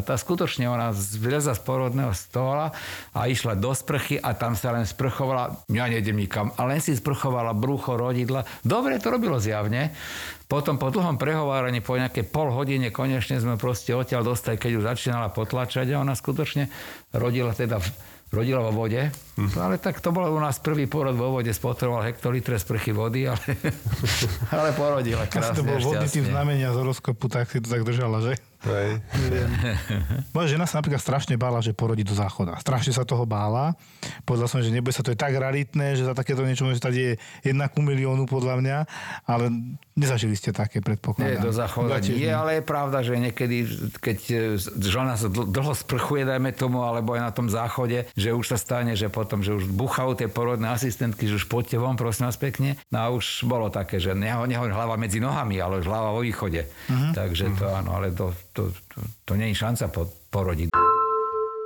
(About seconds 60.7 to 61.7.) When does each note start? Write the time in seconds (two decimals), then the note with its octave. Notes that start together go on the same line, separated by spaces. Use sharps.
60.74 A4 C6 E6